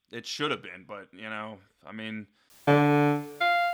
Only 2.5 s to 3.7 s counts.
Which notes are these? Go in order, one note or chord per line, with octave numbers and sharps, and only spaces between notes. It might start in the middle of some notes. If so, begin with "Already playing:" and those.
D3
F5